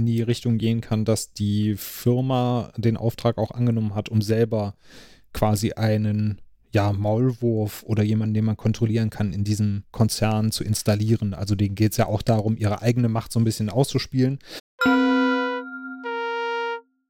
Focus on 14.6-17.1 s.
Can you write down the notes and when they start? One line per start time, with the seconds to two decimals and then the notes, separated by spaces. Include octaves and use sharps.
14.81 C4 B4 F6
16.05 A#4